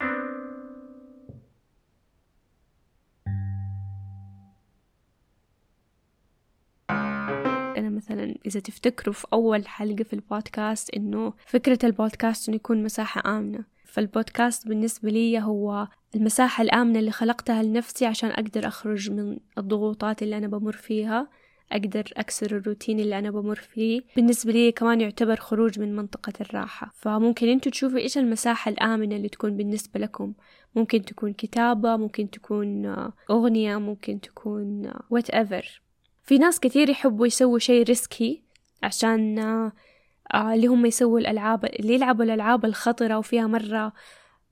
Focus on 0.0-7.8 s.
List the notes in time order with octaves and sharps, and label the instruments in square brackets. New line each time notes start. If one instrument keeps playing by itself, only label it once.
[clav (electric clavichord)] B3 C4 D4
[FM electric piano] G2
[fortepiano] C#2
C#3
C4